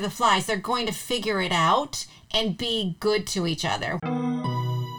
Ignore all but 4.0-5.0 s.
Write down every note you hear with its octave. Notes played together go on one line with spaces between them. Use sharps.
D#3 B3
B2 B5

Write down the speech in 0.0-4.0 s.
of the flies they're going to figure it out and be good to each other.